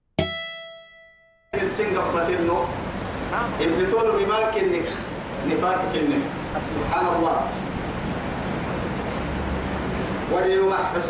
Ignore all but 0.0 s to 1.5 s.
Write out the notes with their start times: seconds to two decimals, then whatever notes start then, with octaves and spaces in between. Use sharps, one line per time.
0.19 E5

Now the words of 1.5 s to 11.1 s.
من سنة قتلنو ابن بما كنك نفاق كنك سبحان الله. وليمحص